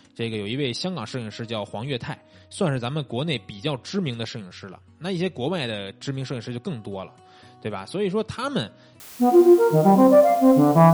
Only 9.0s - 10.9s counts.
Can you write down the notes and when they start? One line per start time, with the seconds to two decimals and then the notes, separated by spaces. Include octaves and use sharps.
9.19 B3
9.32 F4
9.44 F4
9.57 A#4
9.71 D#3
9.84 G3
9.96 C4
10.11 D5
10.23 F5
10.40 C4
10.56 D3
10.74 E3